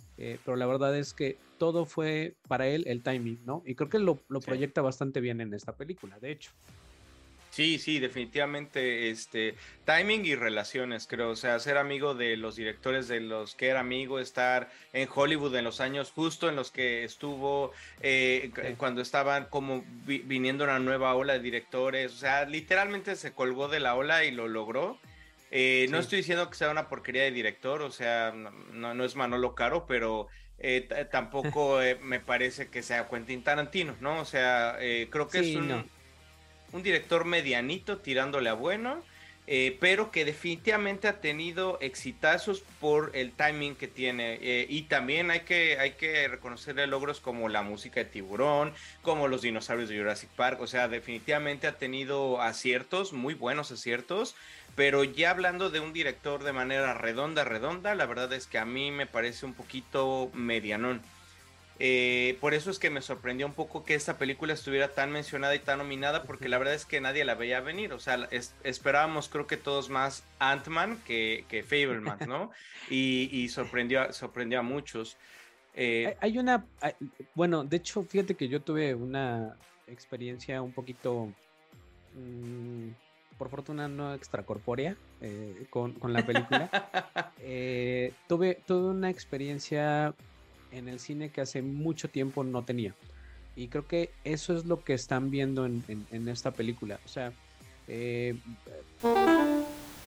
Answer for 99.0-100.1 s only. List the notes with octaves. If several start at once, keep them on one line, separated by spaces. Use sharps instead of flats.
A#3
G4
E4
D4